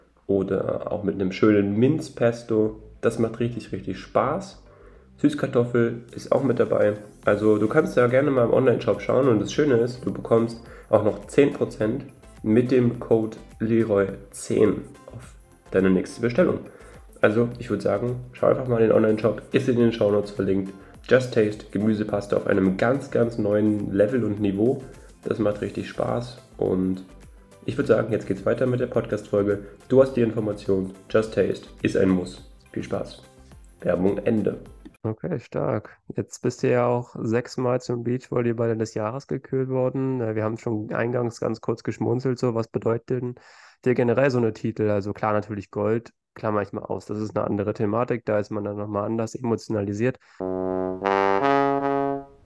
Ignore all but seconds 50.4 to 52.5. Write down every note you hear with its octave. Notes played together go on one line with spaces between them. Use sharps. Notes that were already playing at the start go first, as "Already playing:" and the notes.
Already playing: F#2
G2
C#3
C#3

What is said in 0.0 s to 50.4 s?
oder auch mit einem schönen Minzpesto. Das macht richtig, richtig Spaß. Süßkartoffel ist auch mit dabei. Also du kannst da gerne mal im Online-Shop schauen und das Schöne ist, du bekommst auch noch 10% mit dem Code Leroy10 auf deine nächste Bestellung. Also ich würde sagen, schau einfach mal in den Online-Shop, ist in den Shownotes verlinkt. Just Taste Gemüsepaste auf einem ganz, ganz neuen Level und Niveau. Das macht richtig Spaß und ich würde sagen, jetzt geht's weiter mit der Podcast-Folge. Du hast die Information. Just Taste ist ein Muss. Viel Spaß. Werbung Ende. Okay, stark. Jetzt bist du ja auch sechsmal zum Beachvolleyball des Jahres gekürt worden. Äh, wir haben schon eingangs ganz kurz geschmunzelt, so was bedeutet dir generell so eine Titel? Also klar, natürlich Gold, klammer ich mal aus. Das ist eine andere Thematik, da ist man dann nochmal anders emotionalisiert.